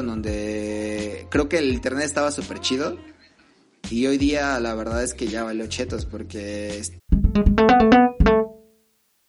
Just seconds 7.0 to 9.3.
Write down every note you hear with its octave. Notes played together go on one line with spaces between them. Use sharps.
G#3
A3
G#3
G#3
A3
B3
A3
B3
G#3
A3